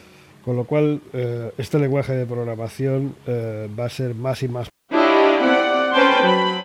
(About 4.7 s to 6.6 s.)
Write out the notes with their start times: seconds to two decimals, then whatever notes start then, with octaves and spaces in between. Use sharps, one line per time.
4.92 D4 E4 F4 G4 C#5 D#5
5.43 C4 D5 F#5
5.93 C#4 B4 C5 G5 A5 C6
6.22 F#3 B5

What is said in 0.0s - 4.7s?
Con lo cual, eh, este lenguaje de programación eh, va a ser más y más